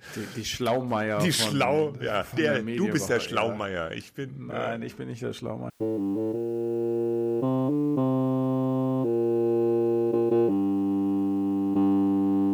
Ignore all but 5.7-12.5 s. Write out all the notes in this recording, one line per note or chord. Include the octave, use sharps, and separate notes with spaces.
A2
G2
A2
A#2
C3
D3
C3
A#2
A#2
A#2
G2
G2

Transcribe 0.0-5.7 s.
Die, die Schlaumeier. Die von- Schlau, ja, der, der du bist der Schlaumeier. Ich bin, Ja. Nein, äh, ich bin nicht der Schlaumeier.